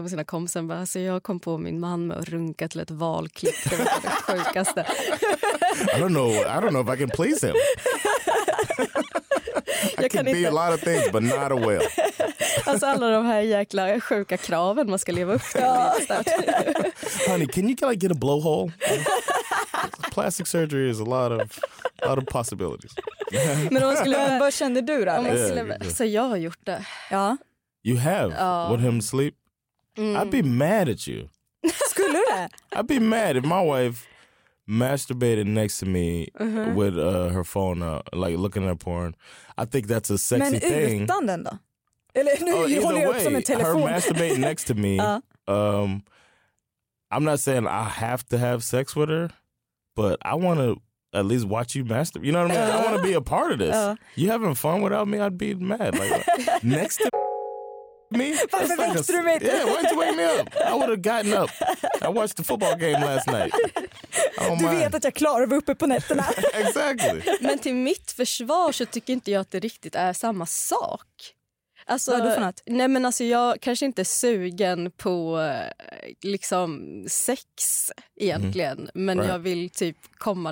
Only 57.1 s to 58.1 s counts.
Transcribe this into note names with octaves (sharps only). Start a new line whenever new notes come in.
G#4 A#4 C5 C#5 F#5 G#5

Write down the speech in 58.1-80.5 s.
me? Varför like a- väckte du mig? Yeah, why didn't you wake me up? I would have gotten up. I watched the football game last night. Don't Du vet att jag klarar att vara uppe på nätterna. exactly. Men till mitt försvar så tycker inte jag att det riktigt är samma sak. Alltså, Vadå för något? Nej men alltså jag kanske inte är sugen på eh, liksom sex egentligen. Men Right. jag vill typ komma